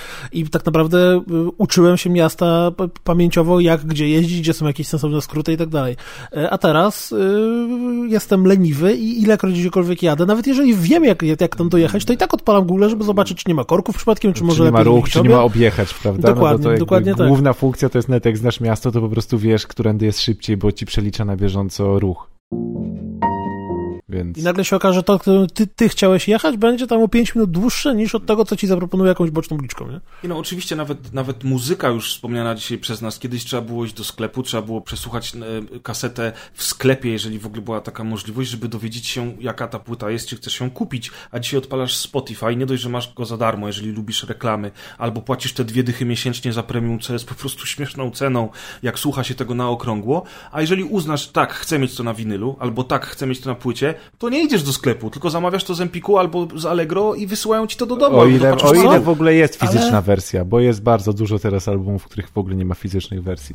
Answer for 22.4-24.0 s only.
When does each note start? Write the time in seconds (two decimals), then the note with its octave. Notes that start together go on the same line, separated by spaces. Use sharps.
22.52 A#1
22.75 F1
22.98 F1
23.22 G2 A#5
23.46 G2
23.69 F2